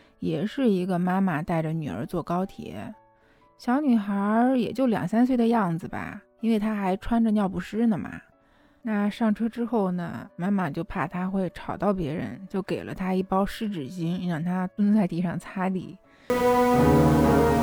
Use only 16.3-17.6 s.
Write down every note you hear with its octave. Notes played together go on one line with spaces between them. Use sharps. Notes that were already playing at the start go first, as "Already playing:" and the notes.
Already playing: B3
D#2 C#3
A#3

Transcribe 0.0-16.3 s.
也是一个妈妈带着女儿坐高铁，小女孩也就两三岁的样子吧，因为她还穿着尿不湿呢嘛。那上车之后呢，妈妈就怕他会吵到别人，就给了他一包湿纸巾，让他蹲在地上擦地。